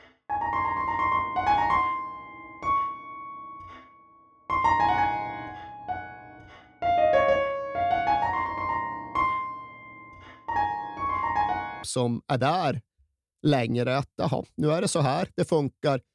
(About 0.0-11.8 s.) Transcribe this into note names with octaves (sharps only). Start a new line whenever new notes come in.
G#5
A#5
C6
A#5
C6
A#5
C6
C6
F#5
G#5
A#5
C6
C#6
C6
A#5
G#5
F#5
G#5
F#5
F5
D#5
C#5
C#5
F5
F#5
G#5
A#5
C6
C6
C6
A#5
C6
A#5
G#5
C#6
C6
A#5
G#5
F#5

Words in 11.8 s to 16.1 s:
som är där längre. Att jaha, nu är det så här det funkar